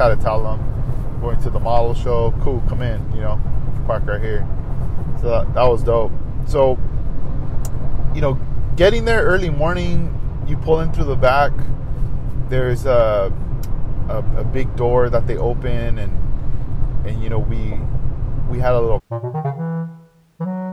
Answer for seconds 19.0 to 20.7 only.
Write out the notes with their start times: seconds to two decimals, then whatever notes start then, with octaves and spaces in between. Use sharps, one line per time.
19.11 A#2
19.23 B2
19.34 D#3
19.44 C#3
19.56 E3
20.40 E3
20.45 F#3